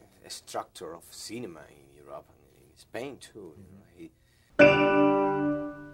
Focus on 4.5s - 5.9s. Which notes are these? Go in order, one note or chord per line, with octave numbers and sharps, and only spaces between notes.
D3 G3 D5 F#6 D7 E7 F7